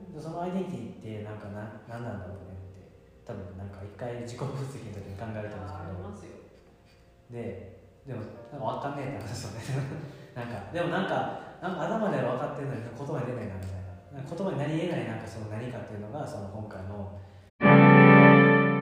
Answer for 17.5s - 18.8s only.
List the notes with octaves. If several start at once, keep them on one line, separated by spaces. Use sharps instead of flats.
C#3 F3 G3 B3 A4 D5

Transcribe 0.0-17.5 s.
うん、そのアイデンティティってなんかな何なんだろうねって。多分なんか一回自己分析の時に考えると思うんですけど。ででもなんか分かんねえって話ですよね。なんかでもなんかなんか頭では分かってるのに言葉に出ないなみたいな。言葉になりえないなんかその何かっていうのがその今回の